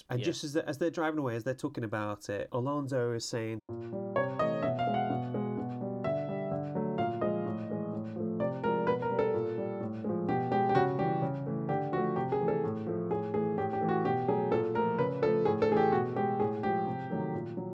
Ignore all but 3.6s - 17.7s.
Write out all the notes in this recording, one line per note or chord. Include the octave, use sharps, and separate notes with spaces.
A#2
G3
C3 C#5
E3 A3 D#5
B2 E5
F5
G#3
F#5
B2
G#3
B2
G3
D3 E5
G3
D3
F#3 A3
A#2 F5
F3 G#3 D#5
A2
E3 G#3
A2
F3 A3
C3 D5
F3 G#3 A#4
B2 B4
A#4
G3
A4
A#2
G3
A2
F3 G#3
B2 G4
G#3 G4
G4
C#3 F#4
E3 G3 G4
C#3
E3 A3
D3 G4
F3 F#4
A3
C3 G4
G#4
E3 A3
A4
A2
F3 A3
A2 G#4
E3 A3 G#4
A2 G4
G4
E3 A3
F#4
B2 G4
F#3 A3 G#4
A#2 A4
F3 A3 A#4
C#3 B4
F3 A3 A4
A2 G#4
A4
E3 A3 G#4
G4
B2 F#4
G#3 G4
A2 G#4
F3 G#3 G4
C3
D#3 F#3 A3
A#2
F#3